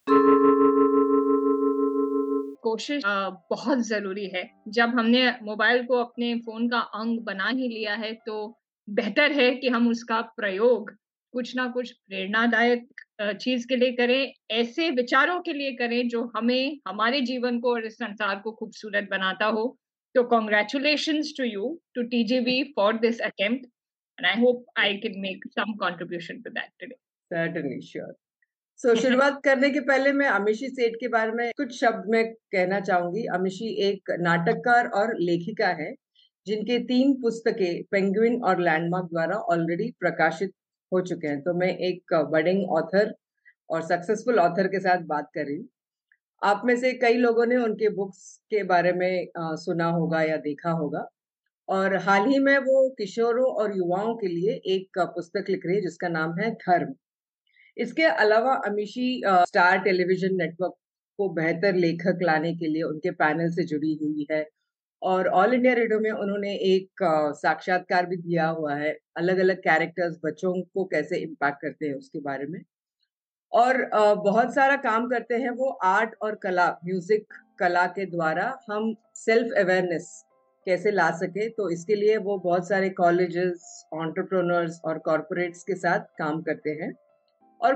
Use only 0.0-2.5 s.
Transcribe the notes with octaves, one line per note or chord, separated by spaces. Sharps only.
C#4 G#4 A4 C6 E6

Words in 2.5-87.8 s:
कोशिश बहुत ज़रूरी है। जब हमने मोबाइल को अपने फ़ोन का अंग बना ही लिया है तो बेहतर है कि हम उसका प्रयोग कुछ ना कुछ प्रेरणादायक चीज़ के लिए करें ऐसे विचारों के लिए करें जो हमें हमारे जीवन को और इस संसार को खूबसूरत बनाता हो। तो congratulation to you to T G V for this attempt and I hope I can make some contribution to that today sure so शुरुआत करने के पहले मैं अमिशी सेठ के बारे में कुछ शब्द में कहना चाहूँगी। अमिशी एक नाटककार और लेखिका है जिनके तीन पुस्तकें पेंगुइन और लैंडमार्क द्वारा ऑलरेडी प्रकाशित हो चुके हैं। तो मैं एक बडिंग ऑथर और सक्सेसफुल ऑथर के साथ बात कर रही हूँ। आप में से कई लोगों ने उनके बुक्स के बारे में सुना होगा या देखा होगा। और हाल ही में वो किशोरों और युवाओं के लिए एक पुस्तक लिख रही है जिसका नाम है धर्म। इसके अलावा अमीशी स्टार टेलीविज़न नेटवर्क को बेहतर लेखक लाने के लिए उनके पैनल से जुड़ी हुई है। और ऑल इंडिया रेडियो में उन्होंने एक साक्षात्कार भी दिया हुआ है अलग अलग कैरेक्टर्स बच्चों को कैसे इम्पैक्ट करते हैं उसके बारे में। और बहुत सारा काम करते हैं वो आर्ट और कला म्यूज़िक कला के द्वारा हम सेल्फ अवेयरनेस कैसे ला सके तो इसके लिए वो बहुत सारे कॉलेजेस ऑन्टरप्रोनर्स और कॉरपोरेट्स के साथ काम करते हैं। और